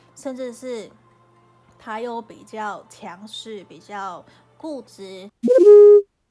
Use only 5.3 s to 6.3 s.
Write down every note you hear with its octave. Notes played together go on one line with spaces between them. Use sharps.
A#3
B4
C5
F4
G#4